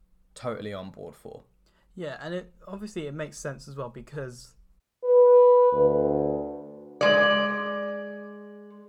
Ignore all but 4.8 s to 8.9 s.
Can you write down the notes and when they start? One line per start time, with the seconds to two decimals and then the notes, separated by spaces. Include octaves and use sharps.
5.04 B4
5.73 D2
7.01 G#3 D5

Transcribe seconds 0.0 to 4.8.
totally on board for. Yeah, and it obviously it makes sense as well because